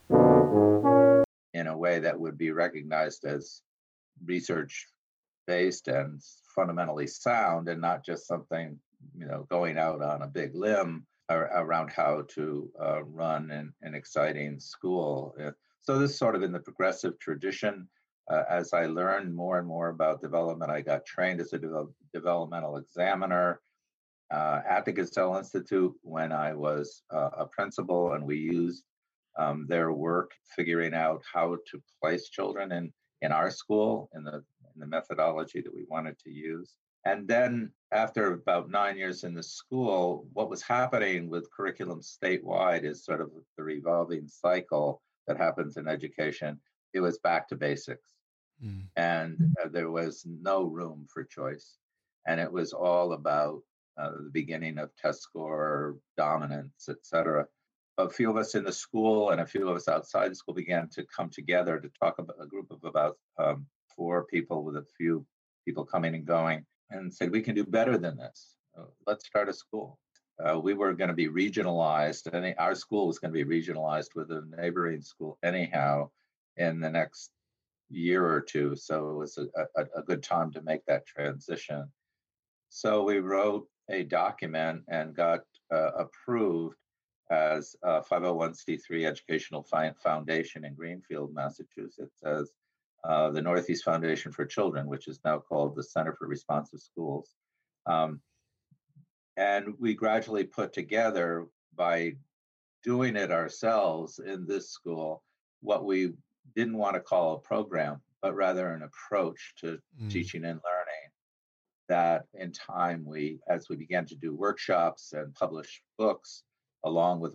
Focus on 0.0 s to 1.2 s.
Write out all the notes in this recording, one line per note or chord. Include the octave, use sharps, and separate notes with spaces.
F2 B2 D3 A#3
G#2
A#2 C#4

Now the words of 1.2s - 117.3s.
in a way that would be recognized as research based and fundamentally sound and not just something you know going out on a big limb around how to uh, run an, an, exciting school uh, so this is sort of in the progressive tradition uh, as i learned more and more about development i got trained as a de- developmental examiner uh, at the Gesell Institute when I was uh, a principal, and we used um, their work figuring out how to place children in, in our school in the, in the methodology that we wanted to use. And then, after about nine years in the school, what was happening with curriculum statewide is sort of the revolving cycle that happens in education. It was back to basics. Mm. And uh, there was no room for choice. And it was all about uh, the beginning of test score dominance, et cetera. A few of us in the school and a few of us outside the school began to come together to talk about a group of about um, four people with a few people coming and going and said, we can do better than this. Uh, let's start a school. Uh, we were going to be regionalized, and our school was going to be regionalized with a neighboring school anyhow in the next year or two. So it was a, a, a good time to make that transition. So we wrote a document and got uh, approved as a 501c3 educational foundation in Greenfield, Massachusetts, as uh, the Northeast Foundation for Children, which is now called the Center for Responsive Schools. Um, and we gradually put together by doing it ourselves in this school what we didn't want to call a program, but rather an approach to mm. teaching and learning that in time we as we began to do workshops and publish books along with